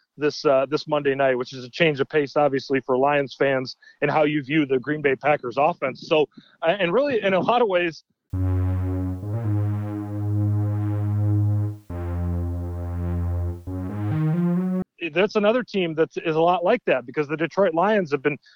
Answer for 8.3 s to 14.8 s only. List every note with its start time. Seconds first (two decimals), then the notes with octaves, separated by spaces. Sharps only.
8.33 F#2
9.23 G#2
9.33 A#2
9.44 G#2
11.90 F2
13.67 F#2
13.89 G#2
14.11 D#3
14.33 F3
14.57 F#3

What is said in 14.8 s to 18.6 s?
that's another team that is a lot like that because the Detroit Lions have been